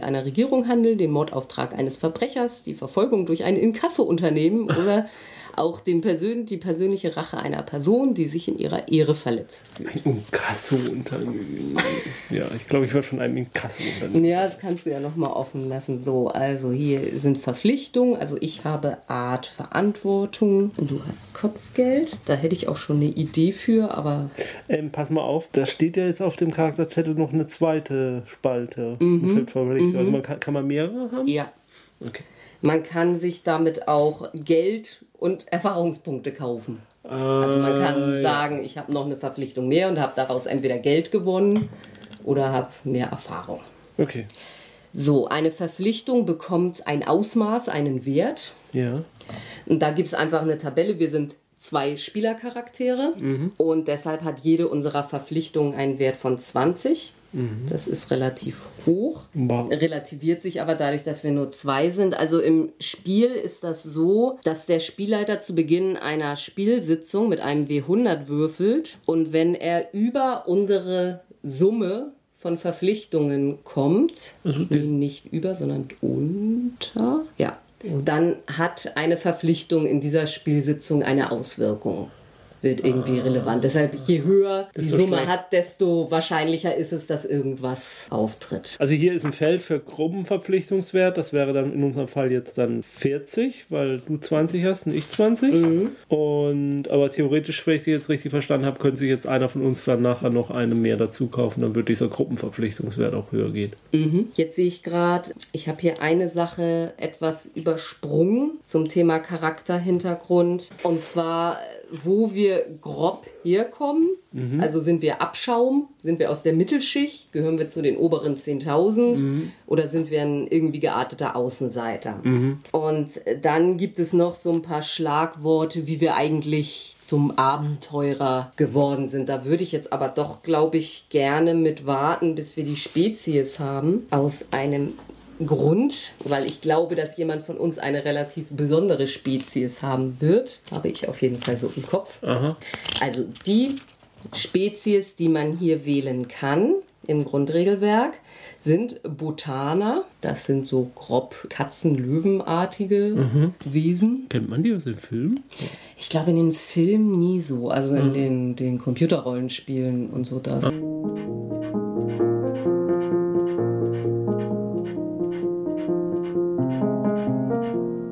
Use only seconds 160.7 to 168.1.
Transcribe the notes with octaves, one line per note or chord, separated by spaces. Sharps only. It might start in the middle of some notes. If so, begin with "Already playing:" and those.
Already playing: D#3
D#4
G#3
A#2
D#4
G#3
A#2
A#2
C4
F3
F3
F3
F3
A#2
A#2
A#2
G#3
G#3
F3
D#4
F3
F3
D#4
F3
F3
F3
C3
G#3
G#3
C3
A#3
F3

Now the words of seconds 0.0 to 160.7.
einer Regierung handeln, den Mordauftrag eines Verbrechers, die Verfolgung durch ein Inkassounternehmen oder auch den Persön die persönliche Rache einer Person, die sich in ihrer Ehre verletzt fühlt. Ein Inkasso-Unternehmen. ja, ich glaube, ich war schon ein Inkasso-Unternehmen. Ja, das kannst du ja nochmal offen lassen. So, also hier sind Verpflichtungen. Also ich habe Art Verantwortung und du hast Kopfgeld. Da hätte ich auch schon eine Idee für, aber Ähm, pass mal auf, da steht ja jetzt auf dem Charakterzettel noch eine zweite Spalte. Mhm. Also man kann, kann man mehrere haben? ja. Okay. Man kann sich damit auch Geld und Erfahrungspunkte kaufen. Also man kann ja. sagen, ich habe noch eine Verpflichtung mehr und habe daraus entweder Geld gewonnen oder habe mehr Erfahrung. Okay. So, eine Verpflichtung bekommt ein Ausmaß, einen Wert. Ja. Und da gibt es einfach eine Tabelle. Wir sind zwei Spielercharaktere und deshalb hat jede unserer Verpflichtungen einen Wert von 20. Das ist relativ hoch. Wow. Relativiert sich aber dadurch, dass wir nur zwei sind. Also im Spiel ist das so, dass der Spielleiter zu Beginn einer Spielsitzung mit einem W100 würfelt und wenn er über unsere Summe von Verpflichtungen kommt, Also nee, nicht über, sondern unter, ja, dann hat eine Verpflichtung in dieser Spielsitzung eine Auswirkung. Wird irgendwie relevant. Deshalb, je höher die so Summe schlecht. hat, desto wahrscheinlicher ist es, dass irgendwas auftritt. Also hier ist ein Feld für Gruppenverpflichtungswert. Das wäre dann in unserem Fall jetzt dann 40, weil du 20 hast und ich 20. Und aber theoretisch, wenn ich die jetzt richtig verstanden habe, könnte sich jetzt einer von uns dann nachher noch eine mehr dazu kaufen. Dann wird dieser Gruppenverpflichtungswert auch höher gehen. Jetzt sehe ich gerade, ich habe hier eine Sache etwas übersprungen zum Thema Charakterhintergrund. Und zwar, wo wir grob herkommen. Also sind wir Abschaum? Sind wir aus der Mittelschicht? Gehören wir zu den oberen 10.000? Oder sind wir ein irgendwie gearteter Außenseiter? Und dann gibt es noch so ein paar Schlagworte, wie wir eigentlich zum Abenteurer geworden sind. Da würde ich jetzt aber doch, glaube ich, gerne mit warten, bis wir die Spezies haben. Aus einem Grund, weil ich glaube, dass jemand von uns eine relativ besondere Spezies haben wird. Habe ich auf jeden Fall so im Kopf. Aha. Also die Spezies, die man hier wählen kann im Grundregelwerk, sind Botaner. Das sind so grob Katzen-Löwenartige Wesen. Kennt man die aus dem Film? Ich glaube in den Filmen nie so. Also in den, den Computerrollenspielen und so, da sind